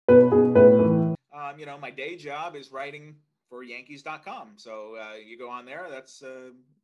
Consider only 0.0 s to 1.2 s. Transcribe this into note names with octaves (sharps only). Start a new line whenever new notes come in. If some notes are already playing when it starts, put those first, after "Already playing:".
B2 B4
B2 G#4
A2 B4
E3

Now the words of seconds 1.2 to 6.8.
um, you know, my day job is writing for Yankees.com. So uh, you go on there. That's uh,